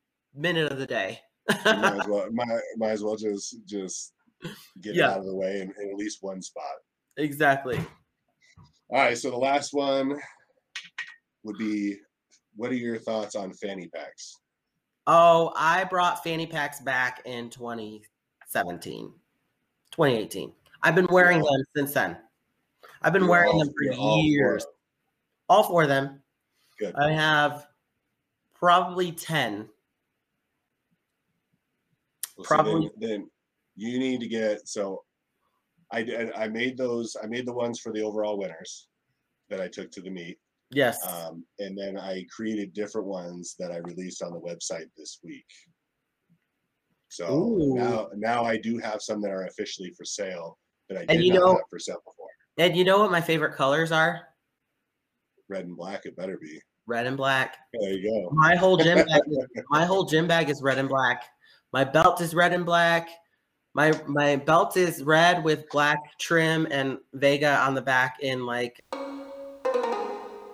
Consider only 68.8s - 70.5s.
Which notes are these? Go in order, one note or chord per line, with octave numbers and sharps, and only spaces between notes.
C#4 C#5
C4 C5
B3 B4
A#3 A#4
G#3 G#4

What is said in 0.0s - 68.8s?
minute of the day. Might as well. Might, might as well just just get Yeah. it out of the way in, in at least one spot. exactly. All right. So the last one would be, what are your thoughts on fanny packs? Oh, I brought fanny packs back in 2017, 2018. I've been wearing them since then. I've been You're wearing all- them for you're all years. All four of them. Good. I have probably 10. Well, so Probably- then, then you need to get so I did I made those I made the ones for the overall winners that I took to the meet. Yes. Um, and then I created different ones that I released on the website this week. So Ooh. now now I do have some that are officially for sale that I And did you not know- have for sale before. and you know what my favorite colors are? Red and black it better be. Red and black. There you go. My whole gym bag is, my whole gym bag is red and black. My belt is red and black. My my belt is red with black trim and Vega on the back in like